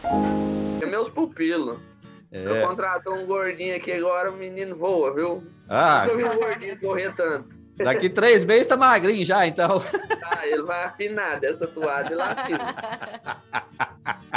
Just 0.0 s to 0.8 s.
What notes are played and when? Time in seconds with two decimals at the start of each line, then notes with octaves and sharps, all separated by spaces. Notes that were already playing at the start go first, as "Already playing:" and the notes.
0.04 F5
0.10 F2 D#3 G#3 C4 G#5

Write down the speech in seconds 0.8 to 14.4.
é meus pupilos. É. Eu contratou um gordinho aqui agora, o menino voa, viu? Ah. Nunca vi um gordinho correr tanto. Daqui três meses tá magrinho já, então. Ah, ele vai afinar dessa toada, ele afina.